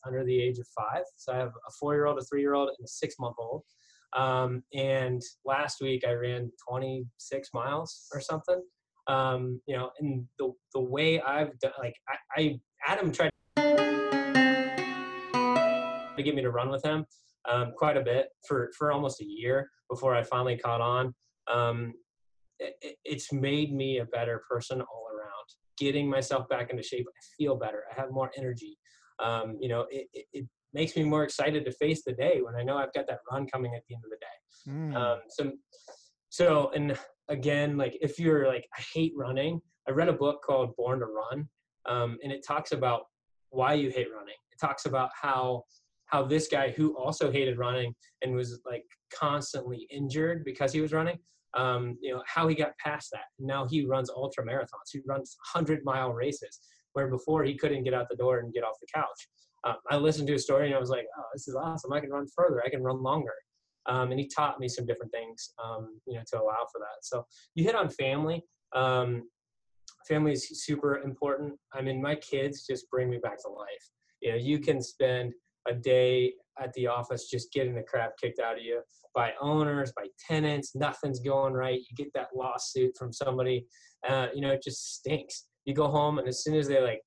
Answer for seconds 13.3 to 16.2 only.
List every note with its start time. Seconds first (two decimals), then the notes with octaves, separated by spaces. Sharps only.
13.57 D4
13.78 G#4
14.12 C#4
14.35 C4
14.78 F#4
15.34 B3
15.56 E5